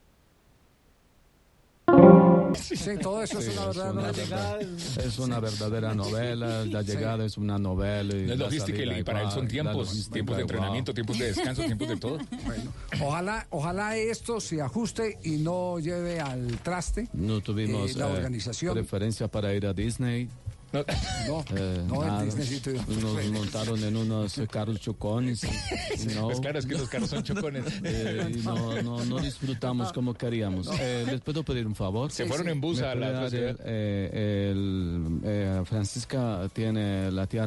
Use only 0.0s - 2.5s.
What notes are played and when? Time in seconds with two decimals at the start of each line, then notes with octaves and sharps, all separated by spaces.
1.88 F4
1.93 C#4
1.98 F3
2.03 G3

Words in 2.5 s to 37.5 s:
Sí, todo eso es una verdadera novela. verdad- es una verdadera novela. La llegada es una novela. y la logística y, salida y para él son igual, la tiempos, tiempos de igual. entrenamiento, tiempos de descanso, tiempos de todo. Ojalá, ojalá esto se ajuste y no lleve al traste No tuvimos eh, la eh, organización. preferencia para ir a Disney. No, No, Eh, no, nada. Disney sí tuvimos Nos montaron en unos carros chocones. No, Pues claro, es que los carros son chocones. eh, no, no, no disfrutamos como queríamos. Eh, ¿Les puedo pedir un favor? Se fueron en bus ¿Me a la el, eh, el, eh, Francisca tiene, la tía